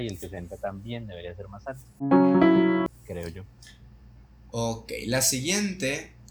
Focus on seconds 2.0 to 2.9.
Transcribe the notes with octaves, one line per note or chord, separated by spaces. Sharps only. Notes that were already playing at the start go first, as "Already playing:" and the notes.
Already playing: C#3
F#3 C#4
F#3
E4
F#3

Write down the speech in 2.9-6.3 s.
creo yo. Ok, la siguiente